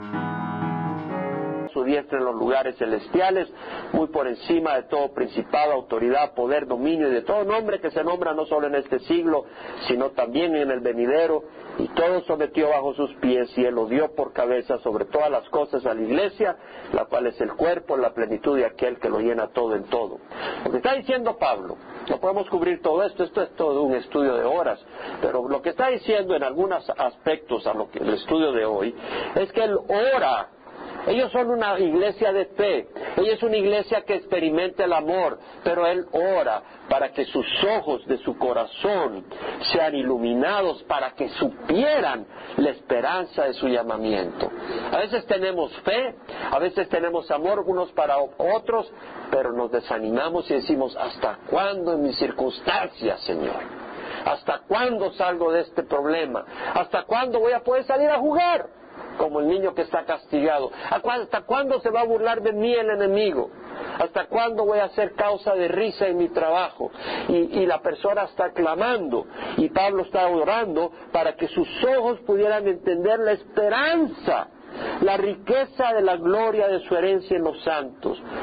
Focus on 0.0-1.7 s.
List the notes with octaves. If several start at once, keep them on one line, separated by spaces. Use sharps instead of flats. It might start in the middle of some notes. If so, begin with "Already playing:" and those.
Already playing: G#2
E3 B3
G#2
E3 B3
D#3
F#3 C#4 G#4
D#3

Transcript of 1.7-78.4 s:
su diestra en los lugares celestiales, muy por encima de todo principado, autoridad, poder, dominio y de todo nombre que se nombra no solo en este siglo, sino también en el venidero, y todo sometió bajo sus pies y él lo dio por cabeza sobre todas las cosas a la iglesia, la cual es el cuerpo, la plenitud de aquel que lo llena todo en todo. Lo que está diciendo Pablo, no podemos cubrir todo esto, esto es todo un estudio de horas, pero lo que está diciendo en algunos aspectos a lo que el estudio de hoy es que él ora Ellos son una iglesia de fe. Ella es una iglesia que experimenta el amor, pero él ora para que sus ojos de su corazón sean iluminados, para que supieran la esperanza de su llamamiento. A veces tenemos fe, a veces tenemos amor unos para otros, pero nos desanimamos y decimos, ¿hasta cuándo en mis circunstancias, Señor? ¿Hasta cuándo salgo de este problema? ¿Hasta cuándo voy a poder salir a jugar? Como el niño que está castigado. ¿Hasta cuándo se va a burlar de mí el enemigo? ¿Hasta cuándo voy a ser causa de risa en mi trabajo? Y, la persona está clamando y Pablo está orando para que sus ojos pudieran entender la esperanza la riqueza de la gloria de su herencia en los santos,